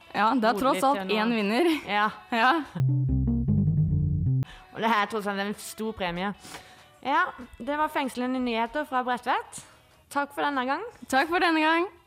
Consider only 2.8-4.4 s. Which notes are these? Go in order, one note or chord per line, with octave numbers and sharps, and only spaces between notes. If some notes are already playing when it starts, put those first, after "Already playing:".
Already playing: C3
D4
C2 C3 C4
A#3
G1 G2 D3 G#3
G3
D#3
D#3
G1 F2 D3
C3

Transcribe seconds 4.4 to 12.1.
Og det er tross alt en stor premie. Ja, det var fengslende nyheter fra Bredtvet. Takk for denne gang. Takk for denne gang.